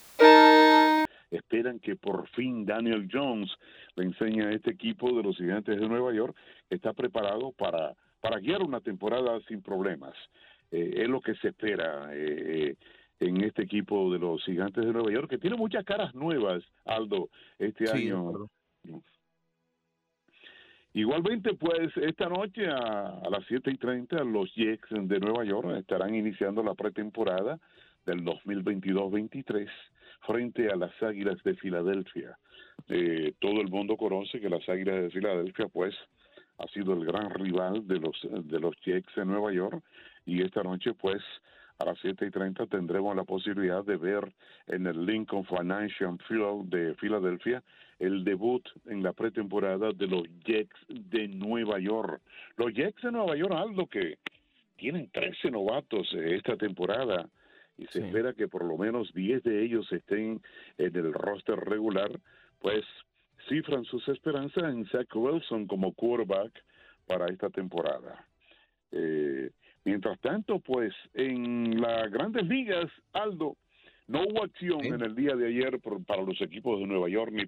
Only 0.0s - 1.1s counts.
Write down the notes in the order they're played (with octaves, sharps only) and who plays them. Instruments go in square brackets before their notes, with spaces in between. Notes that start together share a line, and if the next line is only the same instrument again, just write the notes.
[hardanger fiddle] D#4 [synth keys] A#4 A5